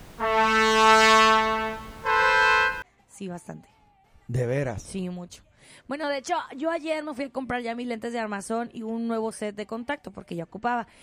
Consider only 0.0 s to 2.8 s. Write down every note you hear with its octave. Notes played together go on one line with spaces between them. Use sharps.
A3
A4 B4 C5